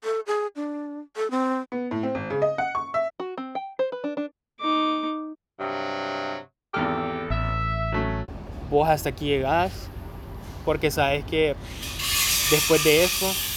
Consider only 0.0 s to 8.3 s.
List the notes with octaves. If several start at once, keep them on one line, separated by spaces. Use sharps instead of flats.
A4
G#4
D4
A4
C4
B3
A2
C4
G#1
C#3
D#5
F#5
C#6
E5
F#4
C4
G5
C5
B4
D4
D4
D#4 D6
G2 C3 F#3
G#1 E2 G4 A4 F6
A1 E5
F#3 A3 C#4